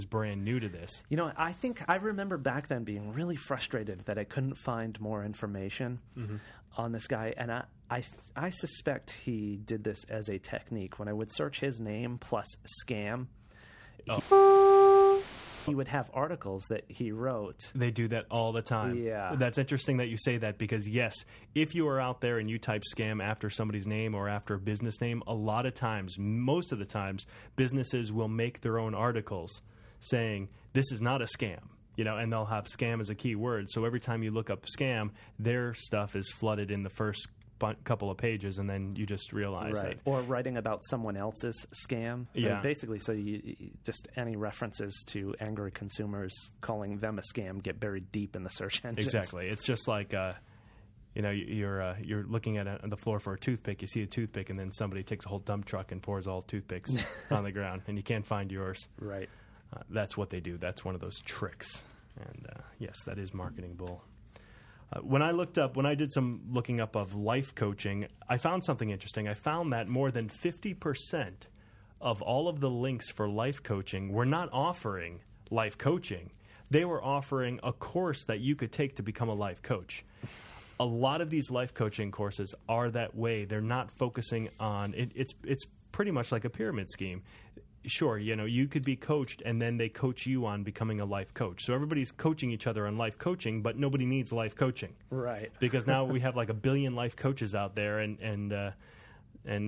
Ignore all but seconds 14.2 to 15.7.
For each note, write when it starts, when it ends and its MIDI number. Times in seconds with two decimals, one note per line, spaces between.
14.32 15.16 67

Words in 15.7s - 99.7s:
he would have articles that he wrote. They do that all the time. Yeah. That's interesting that you say that because, yes, if you are out there and you type scam after somebody's name or after a business name, a lot of times, most of the times, businesses will make their own articles saying, this is not a scam. You know, and they'll have scam as a key word. So every time you look up scam, their stuff is flooded in the first bu- couple of pages, and then you just realize Right. that. Or writing about someone else's scam. I mean, Yeah. basically, so you, just any references to angry consumers calling them a scam get buried deep in the search engines. Exactly. It's just like uh, you know you- you're uh, you're looking at a, the floor for a toothpick. You see a toothpick, and then somebody takes a whole dump truck and pours all toothpicks on the ground, and you can't find yours. Right. Uh, that's what they do. That's one of those tricks. And uh, yes, that is marketing bull. Uh, when I looked up, when I did some looking up of life coaching, I found something interesting. I found that more than 50% of all of the links for life coaching were not offering life coaching. They were offering a course that you could take to become a life coach. A lot of these life coaching courses are that way. They're not focusing on it, it's it's pretty much like a pyramid scheme. Sure, you know, you could be coached and then they coach you on becoming a life coach. So everybody's coaching each other on life coaching, but nobody needs life coaching Right. because now we have like a billion life coaches out there and and uh, and